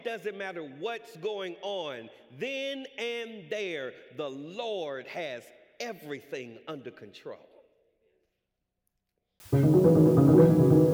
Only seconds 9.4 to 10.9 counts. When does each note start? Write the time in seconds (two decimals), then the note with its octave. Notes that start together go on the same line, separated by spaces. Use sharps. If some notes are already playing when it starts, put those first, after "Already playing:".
9.52 C#3
9.63 D#3
9.73 F#3
9.84 E3
9.95 D#3
10.06 E3
10.17 C#3
10.28 D#3
10.33 F#3
10.38 E3
10.48 D#3
10.59 C#3
10.70 D#3